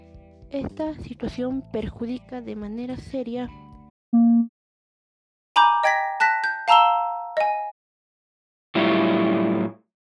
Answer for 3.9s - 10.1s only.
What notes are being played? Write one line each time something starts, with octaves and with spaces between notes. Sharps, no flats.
A#3
G#5 A#5 B5 D6 G6
D#5 G5 G#6 A#6 B6
A5 F#6 A#6 B6
G6
F5 A5 A#5 E6 E7 G7
D#5 G#5
A2 F#3 G3 E4 F4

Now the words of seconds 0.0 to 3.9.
Esta situación perjudica de manera seria